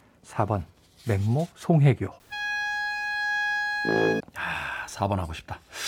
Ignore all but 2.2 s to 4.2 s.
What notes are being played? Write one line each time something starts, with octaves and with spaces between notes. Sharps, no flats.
G#5
A1